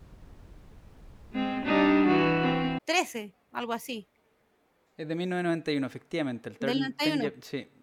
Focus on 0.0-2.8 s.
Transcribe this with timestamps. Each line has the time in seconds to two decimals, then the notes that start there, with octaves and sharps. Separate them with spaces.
1.32 G#3 C4
1.65 G3 D4 D#4
2.06 E3 F#4
2.43 C4